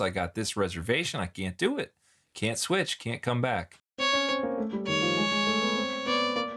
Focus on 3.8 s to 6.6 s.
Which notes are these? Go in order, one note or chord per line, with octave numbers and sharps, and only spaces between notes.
C4 C#5
C#4
C4
A#3
A3
G3
D#3 C#5
F3
G#3
G#3
A3
B3
C4
B3 D5
A#3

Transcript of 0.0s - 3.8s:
I got this reservation. I can't do it. Can't switch. Can't come back.